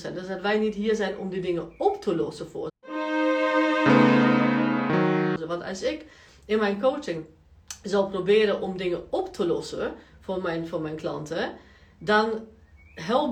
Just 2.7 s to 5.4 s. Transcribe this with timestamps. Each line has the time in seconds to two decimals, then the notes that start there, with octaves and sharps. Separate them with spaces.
2.87 D#4 C5
3.86 C#3 A3 B3
4.90 D#3 F#3